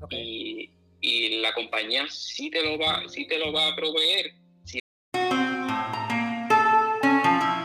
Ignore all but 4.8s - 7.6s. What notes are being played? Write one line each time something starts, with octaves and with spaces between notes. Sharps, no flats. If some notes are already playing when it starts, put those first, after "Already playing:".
F#4
C4
A2
A#5
A#3
A4
C#4
F3
E4